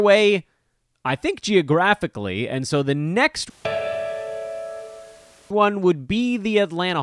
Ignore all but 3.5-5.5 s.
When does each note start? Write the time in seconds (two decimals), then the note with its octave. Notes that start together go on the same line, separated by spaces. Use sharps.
3.65 A4 C#5 D5 E5